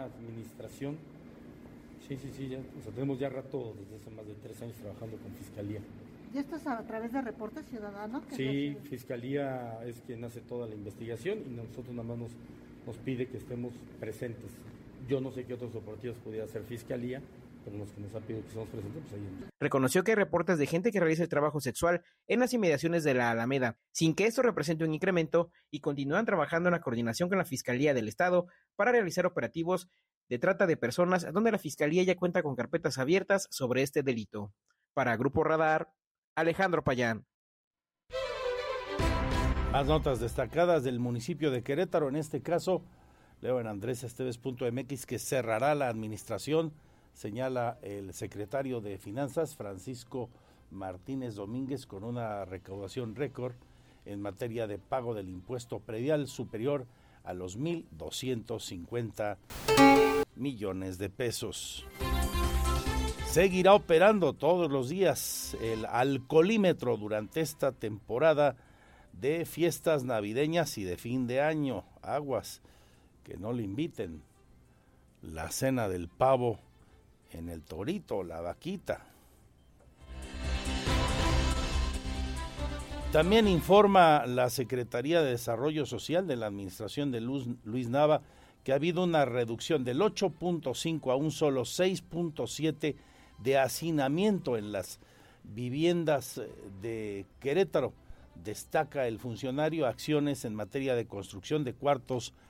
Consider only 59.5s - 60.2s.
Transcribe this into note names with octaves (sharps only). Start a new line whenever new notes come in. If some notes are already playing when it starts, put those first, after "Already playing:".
A4
C#4 G4
A3